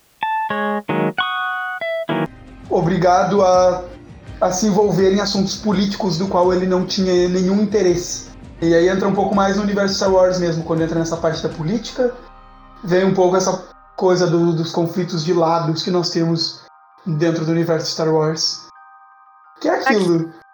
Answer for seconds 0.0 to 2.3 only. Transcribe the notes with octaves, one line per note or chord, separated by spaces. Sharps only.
A5
G#3 C#5
D#3 F#3 G#3 A#3
F#5 C#6 D#6
E5
D#3 E3 F#3 A#3 E4